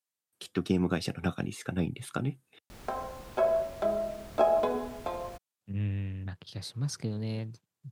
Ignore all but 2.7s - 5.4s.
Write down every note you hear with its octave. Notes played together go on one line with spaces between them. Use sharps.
C4
B4 C#5 E5
G#3 E4
D#4 E5 G#5
B3 G#4 B4
F3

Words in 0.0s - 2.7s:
きっとゲーム会社の中にしかないんですかね。